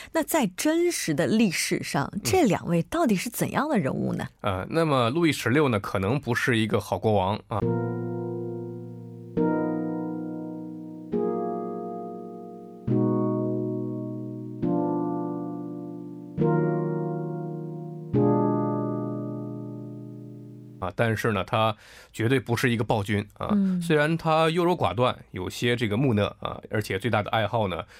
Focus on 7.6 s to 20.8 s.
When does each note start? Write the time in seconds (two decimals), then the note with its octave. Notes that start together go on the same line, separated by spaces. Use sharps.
7.62 A#2 F3 B3 F4 A#4
9.37 F3 B3 D#4 A#4
11.12 F#3 A#3 F4 G#4
12.87 B2 G#3 B3 D#4 F#4
14.62 F3 B3 D4 F4
16.38 D#3 F#3 A#3 F4 A#4
18.13 B2 G#3 D4 F4 G#4